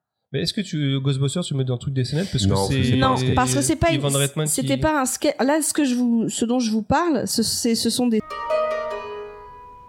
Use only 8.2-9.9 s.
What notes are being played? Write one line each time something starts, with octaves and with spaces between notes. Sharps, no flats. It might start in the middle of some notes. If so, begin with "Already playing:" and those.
Already playing: D#4
A#4 D5
A#3 B4 D#5
A#4 D5
G#4 B4